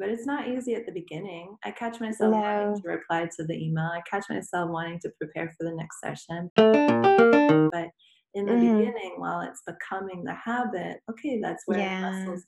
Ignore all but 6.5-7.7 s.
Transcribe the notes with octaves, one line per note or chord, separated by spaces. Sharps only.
A3
D4
A#2
G4
A#3
D4
D#3